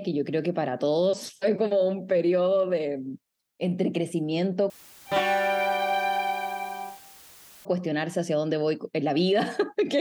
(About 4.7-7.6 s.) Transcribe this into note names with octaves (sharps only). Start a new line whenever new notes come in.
G3 F#4 G5